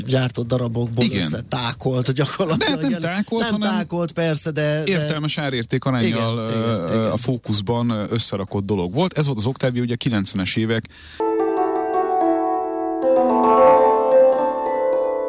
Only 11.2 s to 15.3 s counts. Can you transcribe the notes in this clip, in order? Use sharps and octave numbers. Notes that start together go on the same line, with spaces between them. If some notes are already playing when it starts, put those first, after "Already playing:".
Already playing: E4 A4
G4
F#4
G4
F#4
E4
C4
B3
A3
A3
C4
D4
C4
C4
C4
D4
B4
B4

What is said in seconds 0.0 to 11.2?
gyártott darabokból Igen. összetákolt gyakorlatilag. De nem ilyen- tákolt, nem hanem tákolt persze, de... de értelmes árérték arányjal Igen, ö, igen, ö, igen. a fókuszban összerakott dolog volt. Ez volt az Octavia ugye a 90-es évek